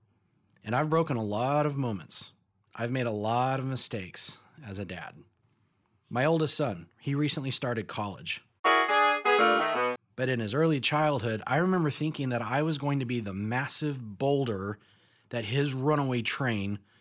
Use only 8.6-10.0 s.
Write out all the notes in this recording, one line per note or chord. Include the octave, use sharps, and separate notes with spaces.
E4 F#4 G#4 A#4 D5
D4 G#4
B3 G#4
G2 A#2 G3 A3 F4
D#3 A3
B2 B3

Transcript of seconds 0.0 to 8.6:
And I've broken a lot of moments. I've made a lot of mistakes as a dad. My oldest son, he recently started college.